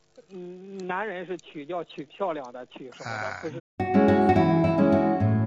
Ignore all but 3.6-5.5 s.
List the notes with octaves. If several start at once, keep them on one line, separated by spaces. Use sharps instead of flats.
F#4
G#3 C#4 E4
F#4
F#4
E3 E4
E4
G#3 C#4 E4
F#4
A2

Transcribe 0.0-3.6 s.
嗯，男人是娶要娶漂亮的，娶什么的，啊不是？